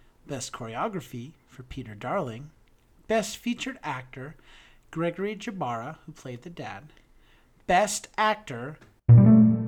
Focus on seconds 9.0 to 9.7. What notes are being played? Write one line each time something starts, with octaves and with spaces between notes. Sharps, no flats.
A#2
G3
A3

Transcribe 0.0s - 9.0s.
Best Choreography for Peter Darling, Best Featured Actor, Gregory Jbara, who played the dad, Best Actor,